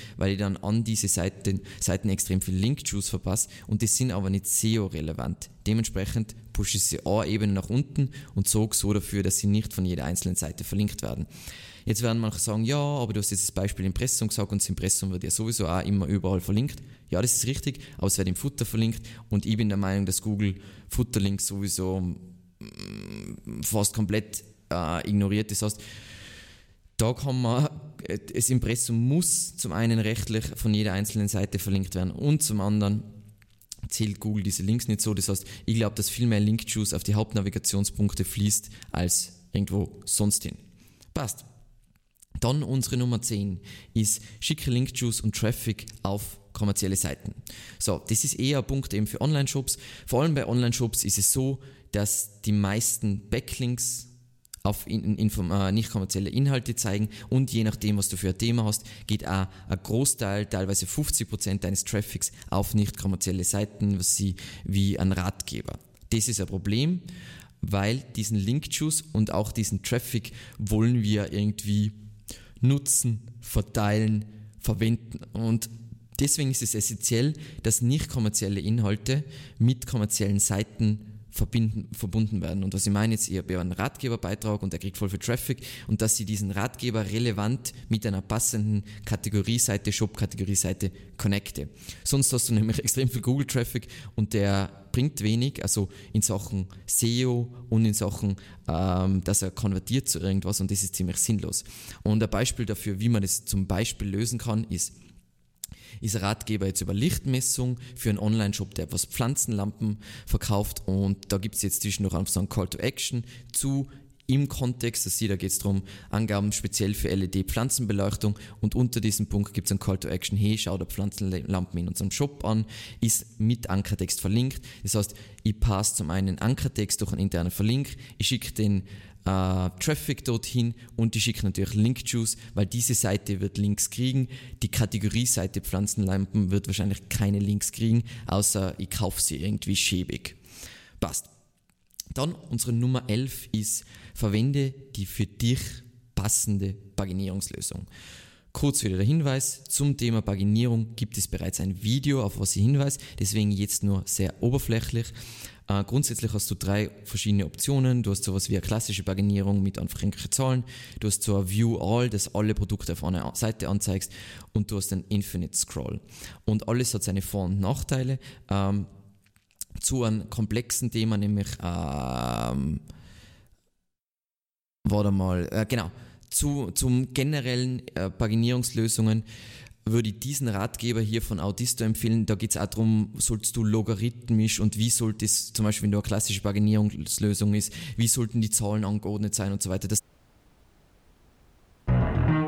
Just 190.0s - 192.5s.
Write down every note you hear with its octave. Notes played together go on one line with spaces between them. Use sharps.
B1
D1
E1
D#3